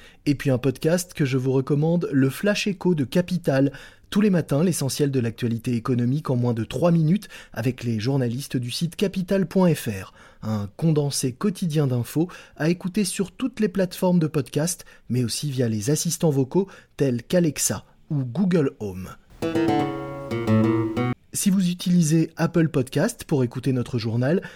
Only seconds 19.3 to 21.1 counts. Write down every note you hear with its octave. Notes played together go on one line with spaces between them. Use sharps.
E3
D#3
D3
C#3
A#2
A2
A#2
B2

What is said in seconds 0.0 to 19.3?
Et puis un podcast que je vous recommande, le Flash Echo de Capital, tous les matins l'essentiel de l'actualité économique en moins de 3 minutes avec les journalistes du site capital.fr, un condensé quotidien d'infos à écouter sur toutes les plateformes de podcast, mais aussi via les assistants vocaux tels qu'Alexa ou Google Home.